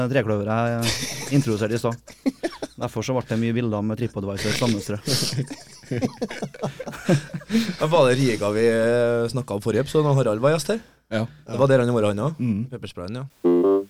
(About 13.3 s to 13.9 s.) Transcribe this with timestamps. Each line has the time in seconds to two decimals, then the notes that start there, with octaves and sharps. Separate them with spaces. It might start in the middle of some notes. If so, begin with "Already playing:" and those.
13.44 F2
13.63 G2